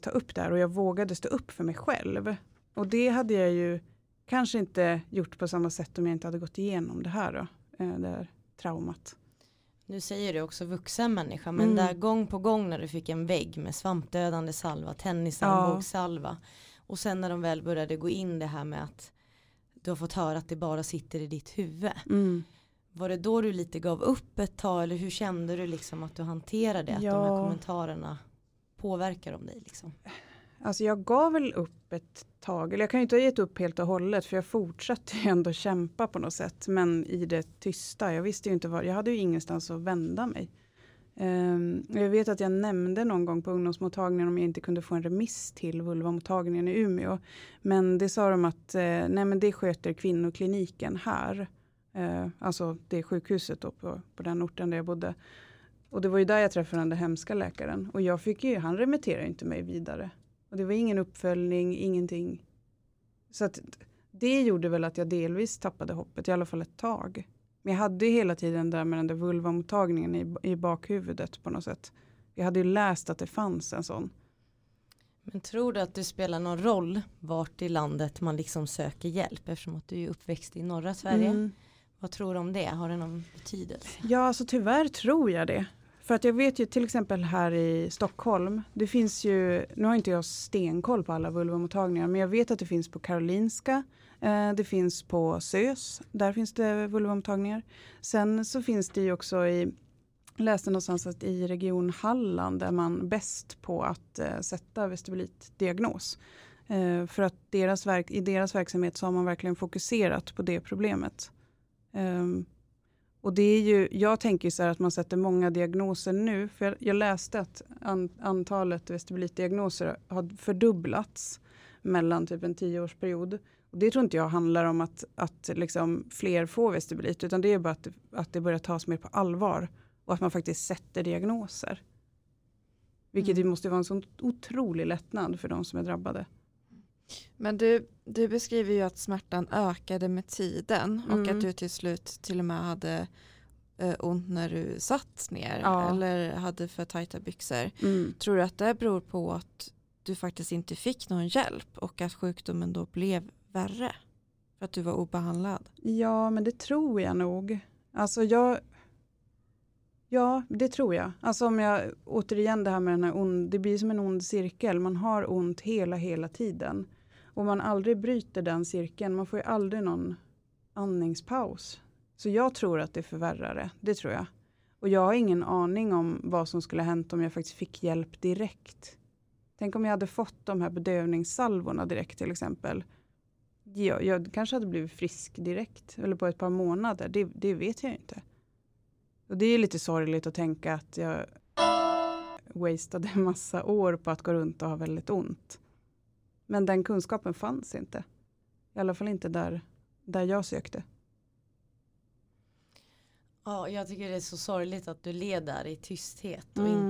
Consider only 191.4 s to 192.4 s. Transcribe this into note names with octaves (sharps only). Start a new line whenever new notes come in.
D4 E4 E5 F5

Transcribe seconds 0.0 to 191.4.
ta upp det här och jag vågade stå upp för mig själv. Och det hade jag ju kanske inte gjort på samma sätt om jag inte hade gått igenom det här då, eh, det här traumat. Nu säger du också vuxen människa men Mm. där gång på gång när du fick en vägg med svampdödande salva, tennisarmbågssalva och sen när de väl började gå in det här med att du har fått höra att det bara sitter i ditt huvud. Mm. Var det då du lite gav upp ett tag eller hur kände du liksom att du hanterade att de här Ja. kommentarerna påverkar om dig liksom? Alltså jag gav väl upp ett tag, eller jag kan ju inte ha gett upp helt och hållet för jag fortsatte ju ändå kämpa på något sätt. Men i det tysta, jag visste ju inte var, jag hade ju ingenstans att vända mig. Um, jag vet att jag nämnde någon gång på ungdomsmottagningen om jag inte kunde få en remiss till vulvamottagningen i Umeå. Men det sa de att uh, nej men det sköter kvinnokliniken här. Uh, alltså det sjukhuset då på, på den orten där jag bodde. Och det var ju där jag träffade den där hemska läkaren. Och jag fick ju, han remitterade inte mig vidare. Och det var ingen uppföljning, ingenting. Så att det gjorde väl att jag delvis tappade hoppet, i alla fall ett tag. Men jag hade ju hela tiden där med den där vulvamottagningen i, i bakhuvudet på något sätt. Jag hade ju läst att det fanns en sån. Men tror du att det spelar någon roll vart i landet man liksom söker hjälp eftersom att du är uppväxt i norra Sverige? Mm. Vad tror du om det? Har det någon betydelse? Ja, alltså tyvärr tror jag det. För att jag vet ju till exempel här i Stockholm, det finns ju, nu har inte jag stenkoll på alla vulvamottagningar, men jag vet att det finns på Karolinska, eh, det finns på SÖS, där finns det vulvamottagningar. Sen så finns det ju också i, läste någonstans att i region Halland är man bäst på att eh, sätta vestibulitdiagnos. Eh, för att deras verk, i deras verksamhet så har man verkligen fokuserat på det problemet. Ehm, och det är ju, jag tänker så att man sätter många diagnoser nu, för jag, jag läste att an, antalet vestibulitdiagnoser har fördubblats mellan typ en tioårsperiod. Och det tror inte jag handlar om att, att liksom fler får vestibulit, utan det är bara att, att det börjar tas mer på allvar och att man faktiskt sätter diagnoser. Vilket ju måste vara en sån otrolig lättnad för de som är drabbade. Men du, du beskriver ju att smärtan ökade med tiden och Mm. att du till slut till och med hade eh, ont när du satt ner Ja. eller hade för tajta byxor. Mm. Tror du att det beror på att du faktiskt inte fick någon hjälp och att sjukdomen då blev värre? För att du var obehandlad? Ja, men det tror jag nog. Alltså jag... Ja, det tror jag. Alltså om jag återigen det här med den här ond, det blir som en ond cirkel. Man har ont hela, hela tiden. Och man aldrig bryter den cirkeln. Man får ju aldrig någon andningspaus. Så jag tror att det förvärrar det. Det tror jag. Och jag har ingen aning om vad som skulle ha hänt om jag faktiskt fick hjälp direkt. Tänk om jag hade fått de här bedövningssalvorna direkt till exempel. Jag, jag kanske hade blivit frisk direkt, eller på ett par månader, det, det vet jag inte. Och det är lite sorgligt att tänka att jag